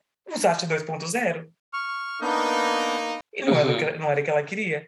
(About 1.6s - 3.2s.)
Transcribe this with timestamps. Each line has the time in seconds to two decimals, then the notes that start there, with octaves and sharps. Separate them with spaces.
1.73 C#6 F6
2.22 A#3 B3 D4 D#4 G6